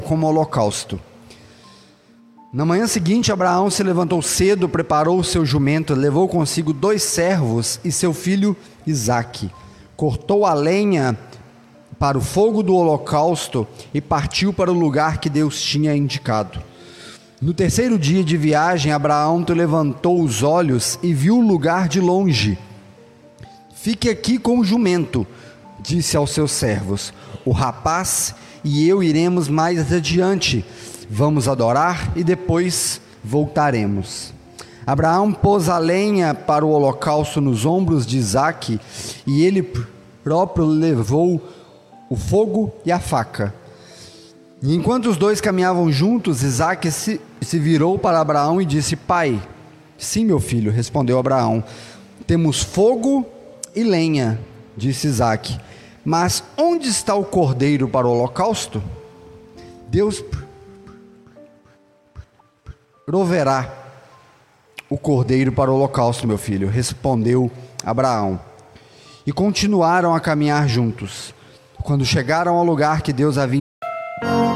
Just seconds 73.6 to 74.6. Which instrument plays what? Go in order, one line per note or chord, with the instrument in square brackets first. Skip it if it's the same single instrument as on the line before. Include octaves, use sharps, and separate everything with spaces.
[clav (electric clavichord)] E5 [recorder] F5
[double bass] F#1 [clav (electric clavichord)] A#3 [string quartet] A#4 A#5 C6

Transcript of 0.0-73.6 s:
como holocausto. Na manhã seguinte, Abraão se levantou cedo, preparou o seu jumento, levou consigo dois servos e seu filho Isaque cortou a lenha para o fogo do holocausto e partiu para o lugar que Deus tinha indicado. No terceiro dia de viagem, Abraão levantou os olhos e viu o lugar de longe. Fique aqui com o jumento, disse aos seus servos. O rapaz e eu iremos mais adiante. Vamos adorar e depois voltaremos. Abraão pôs a lenha para o holocausto nos ombros de Isaque e ele próprio levou o fogo e a faca. E enquanto os dois caminhavam juntos, Isaque se, se virou para Abraão e disse: Pai, sim, meu filho, respondeu Abraão, temos fogo e lenha, disse Isaque, mas onde está o cordeiro para o holocausto? Deus proverá o cordeiro para o holocausto, meu filho, respondeu Abraão. E continuaram a caminhar juntos. Quando chegaram ao lugar que Deus havia